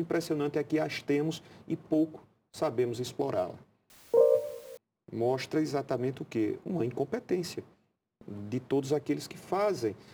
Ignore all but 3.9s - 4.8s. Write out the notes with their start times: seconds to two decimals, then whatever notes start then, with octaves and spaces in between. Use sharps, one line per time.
4.14 A#4
4.17 C5
4.20 D5